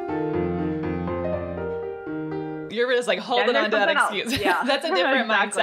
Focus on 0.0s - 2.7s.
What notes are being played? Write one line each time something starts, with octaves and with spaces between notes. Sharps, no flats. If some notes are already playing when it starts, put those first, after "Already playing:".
Already playing: F4 G4
D#3 A4
F2
D#3
F2
F2 C5
D#5
F2 D5
G4 A#4
G4
D#3
G4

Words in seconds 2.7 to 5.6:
You're just like holding on to that excuse. Yeah, that's a different exactly.